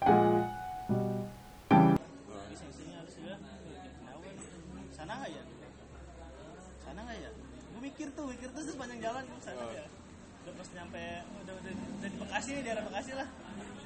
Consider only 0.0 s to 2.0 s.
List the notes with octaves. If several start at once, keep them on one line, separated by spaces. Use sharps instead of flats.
G5
A#2 F3 G#3 F#5 G#5
B2 G3
C#3 E3 G3 G5 A5